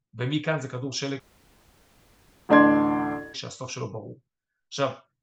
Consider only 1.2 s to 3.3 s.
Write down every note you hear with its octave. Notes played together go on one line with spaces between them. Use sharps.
A1 D2 D4 D5 C6 G#6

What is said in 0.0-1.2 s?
ומכאן זה כדור שלג